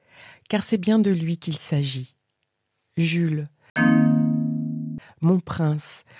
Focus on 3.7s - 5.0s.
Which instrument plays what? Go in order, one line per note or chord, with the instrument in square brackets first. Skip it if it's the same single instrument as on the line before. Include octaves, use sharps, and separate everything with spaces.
[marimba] D#3 F3 A#3 C4 D#4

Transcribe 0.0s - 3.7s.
Car c'est bien de lui qu'il s'agit. Jules,